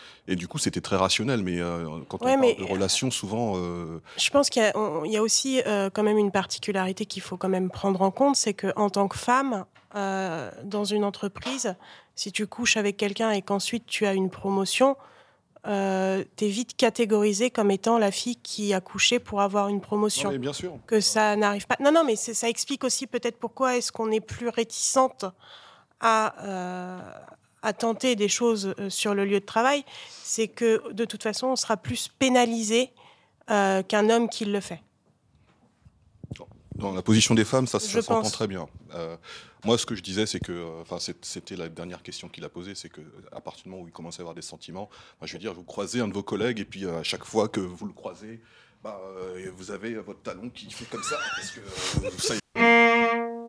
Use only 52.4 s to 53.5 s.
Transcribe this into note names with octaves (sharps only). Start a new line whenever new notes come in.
A#3